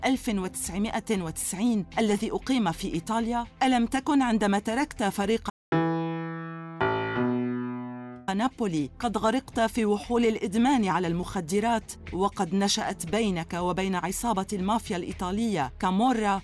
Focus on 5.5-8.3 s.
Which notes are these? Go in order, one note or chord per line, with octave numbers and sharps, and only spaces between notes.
E3
A1
B2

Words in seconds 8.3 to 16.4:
نابولي قد غرقت في وحول الإدمان على المخدرات وقد نشأت بينك وبين عصابة المافيا الإيطالية كامورا